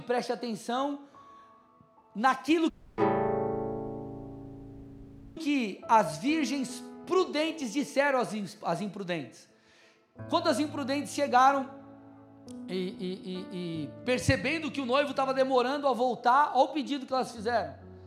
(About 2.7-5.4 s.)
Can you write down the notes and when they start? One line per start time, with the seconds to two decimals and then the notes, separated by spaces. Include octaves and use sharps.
2.98 A2 C#3 G3 A3